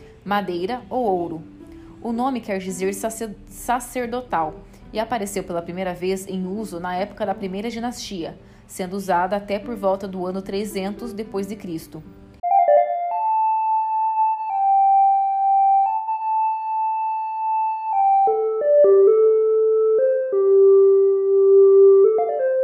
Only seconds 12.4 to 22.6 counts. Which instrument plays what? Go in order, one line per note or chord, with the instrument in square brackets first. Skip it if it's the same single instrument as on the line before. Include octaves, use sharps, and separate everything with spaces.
[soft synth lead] F5
G5
F5
D5
F5
A5
A5
G5
A5
A5
A5
G5
A4
D5
G4
A4
C5
G4
A4
F5
D5
C5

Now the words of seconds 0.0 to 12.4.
madeira ou ouro. O nome quer dizer sacerdotal e apareceu pela primeira vez em uso na época da primeira dinastia, sendo usada até por volta do ano 300 depois de Cristo.